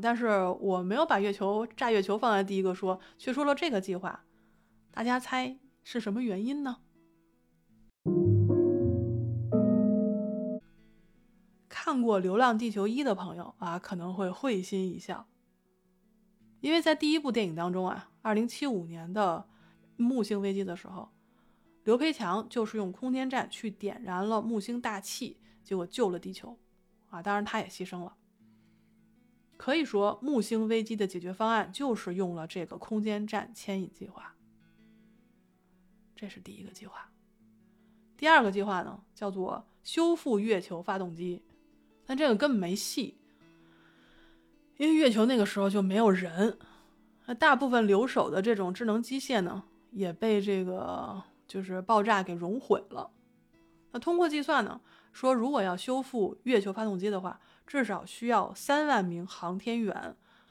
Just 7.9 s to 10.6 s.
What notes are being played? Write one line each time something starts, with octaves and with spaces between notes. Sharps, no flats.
D#3 F#3 G3 D#4 F4
G#2
B3 C4 D#4 F4 C#5
F#2 A#2
F#3 G#3 B3 A4 D#5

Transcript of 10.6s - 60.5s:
看过《流浪地球一》的朋友啊，可能会会心一笑，因为在第一部电影当中啊，二零七五年的木星危机的时候，刘培强就是用空间站去点燃了木星大气，结果救了地球。啊，当然他也牺牲了。可以说，木星危机的解决方案就是用了这个空间站牵引计划。这是第一个计划。第二个计划呢，叫做修复月球发动机，但这个根本没戏，因为月球那个时候就没有人，那大部分留守的这种智能机械呢，也被这个就是爆炸给熔毁了。那通过计算呢，说如果要修复月球发动机的话，至少需要三万名航天员、